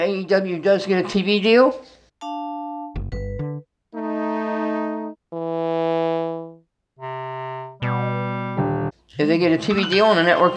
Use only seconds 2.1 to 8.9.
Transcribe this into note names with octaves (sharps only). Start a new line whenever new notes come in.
D4 F5 A5
F#1
G1 B4
D3
A3 D#4
E3
C3
B2 G3
D#1 D3 G4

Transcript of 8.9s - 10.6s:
If they get a TV deal on a network